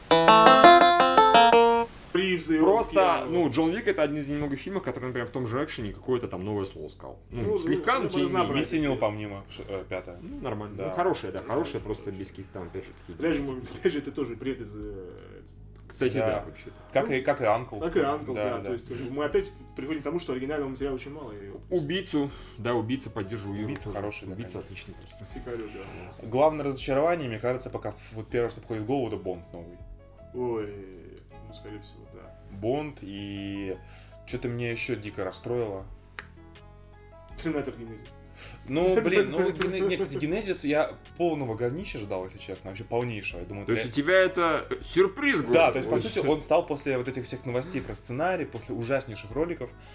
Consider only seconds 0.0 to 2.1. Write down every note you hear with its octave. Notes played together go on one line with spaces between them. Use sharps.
E3
A3
C4
F4
F4
C4
A4
A#3
A#3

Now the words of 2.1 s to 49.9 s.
Ривз и Просто, Киану. ну, Джон Вик это один из немногих фильмов, который, например, в том же экшене какое-то там новое слово сказал. Ну, Ну, слегка, ну, но тем не менее. Невыполнима, ш- э, пятая. Ну, нормально. Да. Ну, хорошая, да, хорошая, просто без каких-то там, опять же, таких... Опять же, опять же, это тоже привет из... э, Кстати, Да. да, вообще-то. Как и, как и Анкл. Как и Анкл, да, То есть мы опять приходим к тому, что оригинального материала очень мало. и Убийцу, да, убийца поддерживаю. Убийца Юру, хороший, да, Убийца отличный просто. Сикарю, да. Главное разочарование, мне кажется, пока вот первое, что приходит в голову, это Бонд новый. Ой, ну, скорее всего, да. Бонд и что-то меня еще дико расстроило. Терминатор Генезис. Ну, блин, ну, Гене- нет, кстати, Генезис я полного говнища ждал, если честно, вообще полнейшего. Я думаю, То есть это- у тебя это сюрприз, грубо Да, то есть, по сути, он стал после вот этих всех новостей про сценарий, после ужаснейших роликов,